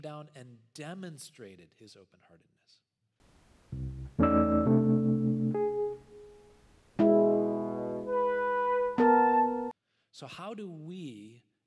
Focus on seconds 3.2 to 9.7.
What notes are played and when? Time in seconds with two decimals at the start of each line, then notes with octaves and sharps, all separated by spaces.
3.72 C2
4.19 E2 A3 C#4 D#4 D5 E6
4.66 C3 A3 D4
5.55 G#4
6.99 B2 G#3 E4
8.06 B4
8.98 B3 A#4 A5